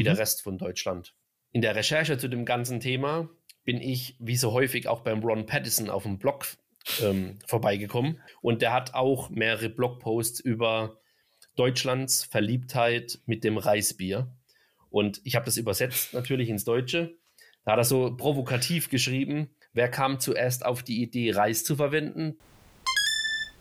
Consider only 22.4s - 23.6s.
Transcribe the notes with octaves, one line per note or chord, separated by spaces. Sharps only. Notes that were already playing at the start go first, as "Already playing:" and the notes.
C6
G#6
A6